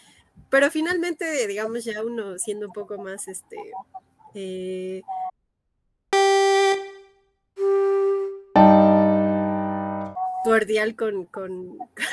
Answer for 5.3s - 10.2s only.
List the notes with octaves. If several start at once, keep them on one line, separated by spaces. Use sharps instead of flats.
G4
G4
G2 D#4 D5 G5 A5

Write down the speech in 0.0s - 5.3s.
pero finalmente, digamos, ya uno siendo un poco más este, eh,